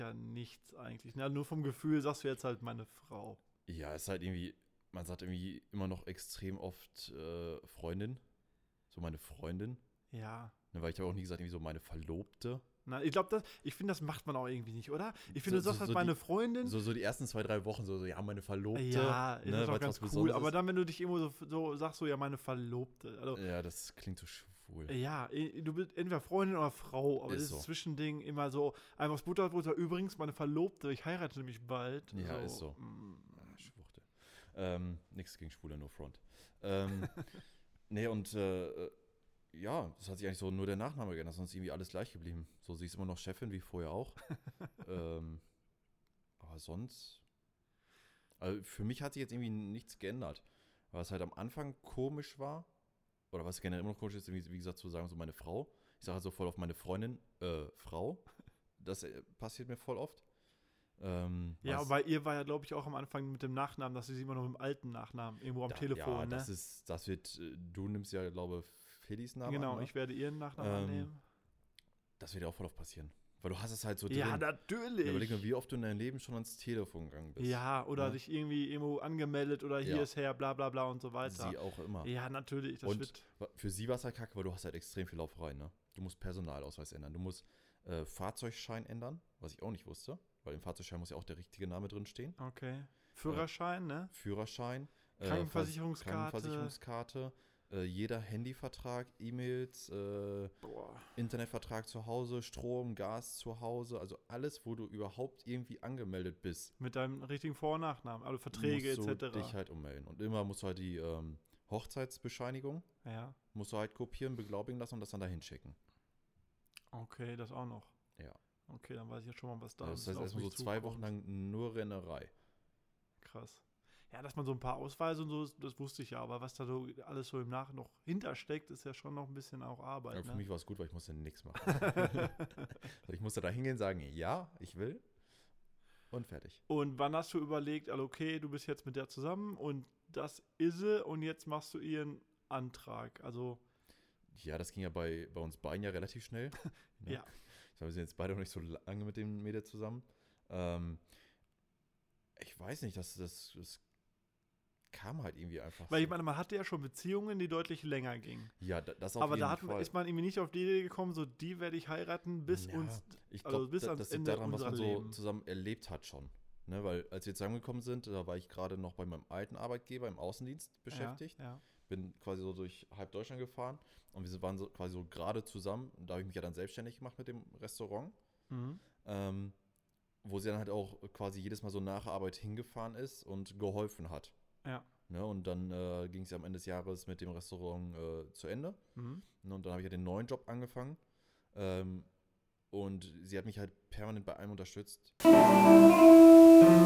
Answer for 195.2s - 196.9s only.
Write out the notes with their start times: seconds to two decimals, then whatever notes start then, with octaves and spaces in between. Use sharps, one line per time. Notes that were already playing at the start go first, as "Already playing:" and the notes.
195.25 E4
195.33 A#2 G3 D4
195.49 D4
195.65 E4
195.81 E4
195.90 F4
195.97 E4
196.62 F3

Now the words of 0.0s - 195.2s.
ja nichts eigentlich. Ne? Nur vom Gefühl sagst du jetzt halt meine Frau. ja, es ist halt irgendwie, man sagt irgendwie immer noch extrem oft äh, Freundin. So meine Freundin. Ja. Ne, weil ich habe auch nie gesagt, irgendwie so meine Verlobte. Na, ich glaube, das, ich finde, das macht man auch irgendwie nicht, oder? Ich finde, So- du sagst so- halt so meine die- Freundin. So, so die ersten zwei, drei Wochen, so, so ja, meine Verlobte. ja, ist ne, das auch ganz cool. Aber ist. dann, wenn du dich immer so, so sagst, so ja, meine Verlobte. Also, Ja, das klingt so schwul. ja, du bist entweder Freundin oder Frau, aber Ist dieses so. Zwischending immer so, einfach das Butterbrot, übrigens, meine Verlobte, ich heirate nämlich bald. Ja, ist so. mm, Ah, Schwuchte. Ähm, nichts gegen Schwule, no front. Ähm, nee, und äh, äh, ja, das hat sich eigentlich so nur der Nachname geändert, sonst irgendwie alles gleich geblieben. So, sie ist immer noch Chefin, wie vorher auch. ähm, aber sonst, also für mich hat sich jetzt irgendwie nichts geändert. Was halt am Anfang komisch war, oder was generell immer noch komisch ist, wie, gesagt, zu sagen, so meine Frau. Ich sage halt so voll auf meine Freundin, äh, Frau. Das äh, passiert mir voll oft. Ähm, Ja, aber bei ihr war ja, glaube ich, auch am Anfang mit dem Nachnamen, dass sie sie immer noch mit dem alten Nachnamen irgendwo am Da- Telefon, ja, ne? das ist, das wird, äh, du nimmst ja, glaube ich, Felis Namen genau, an, ne? ich werde ihren Nachnamen Ähm, annehmen. Das wird ja auch voll oft passieren. Weil du hast es halt so Ja, drin. natürlich. Ja, Überleg mal, wie oft du in deinem Leben schon ans Telefon gegangen bist. Ja, oder ne? dich irgendwie irgendwo angemeldet oder hier Ja. ist her, bla bla bla und so weiter. Sie auch immer. Ja, natürlich. Das Und wird. für sie war es halt kacke, weil du hast halt extrem viel Lauferei, ne? Du musst Personalausweis ändern. Du musst äh, Fahrzeugschein ändern, was ich auch nicht wusste. Weil im Fahrzeugschein muss ja auch der richtige Name drin stehen. Okay. Führerschein, ne? Führerschein. äh, Krankenversicherungskarte. Vers- Krankenversicherungskarte. Äh, jeder Handyvertrag, E-Mails, äh. Internetvertrag zu Hause, Strom, Gas zu Hause, also alles, wo du überhaupt irgendwie angemeldet bist, Mit deinem richtigen Vor- und Nachnamen, also Verträge musst du etc. dich halt ummelden. Und immer musst du halt die ähm, Hochzeitsbescheinigung, ja. musst du halt kopieren, beglaubigen lassen und das dann dahin schicken. Okay, das auch noch. Ja. Okay, dann weiß ich jetzt schon mal, was da das ist. heißt auf erstmal so zwei. Wochen lang nur Rennerei. Krass. Ja, dass man so ein paar Ausweise und so, das wusste ich ja, aber was da so alles so im Nach noch hintersteckt, ist ja schon noch ein bisschen auch Arbeit. Ja, für ne? mich war es gut, weil ich musste nichts machen. Weil ich musste da hingehen, sagen, ja, ich will und fertig. Und wann hast du überlegt, also okay, du bist jetzt mit der zusammen und das ist sie und jetzt machst du ihren Antrag. Also, Ja, das ging ja bei, bei uns beiden ja relativ schnell. ne? Ja. Ich glaube, wir sind jetzt beide noch nicht so lange mit dem Mädel zusammen. Ähm, ich weiß nicht, das, das, das kam halt irgendwie einfach. weil so. ich meine, man hatte ja schon Beziehungen, die deutlich länger gingen. ja, da- das auf Aber jeden da hat, Fall. ist man irgendwie nicht auf die Idee gekommen, so die werde ich heiraten bis Ja, uns. ich also glaube, bis da, das liegt daran, was man unserer so Leben. zusammen erlebt hat schon. Ne, weil als wir zusammengekommen sind, da war ich gerade noch bei meinem alten Arbeitgeber im Außendienst beschäftigt. Ja, ja. Bin quasi so durch halb Deutschland gefahren und wir waren so quasi so gerade zusammen. Und da habe ich mich ja dann selbstständig gemacht mit dem Restaurant. Mhm. ähm, wo sie dann halt auch quasi jedes Mal so nach Arbeit hingefahren ist und geholfen hat. Ja. Ne? Und dann äh, ging es ja am Ende des Jahres mit dem Restaurant äh, zu Ende. Mhm. Ne? Und dann habe ich ja den neuen Job angefangen. Ähm, und sie hat mich halt permanent bei allem unterstützt.